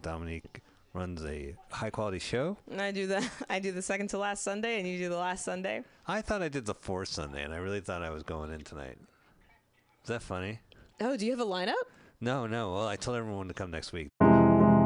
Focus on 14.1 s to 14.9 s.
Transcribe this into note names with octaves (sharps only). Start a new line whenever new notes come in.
F2 C3 E3 G#3
C3 E3 G#3